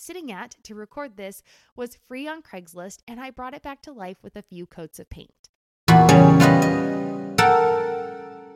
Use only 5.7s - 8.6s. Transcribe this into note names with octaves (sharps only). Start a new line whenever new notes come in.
E2 A#2 F#4 B5
C#3 G3 C#4 G#4
G3 F4 B4 D#5
D#5
A4 A#4 F#5 G5 A5 A#5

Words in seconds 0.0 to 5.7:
sitting at to record this was free on Craigslist, and I brought it back to life with a few coats of paint.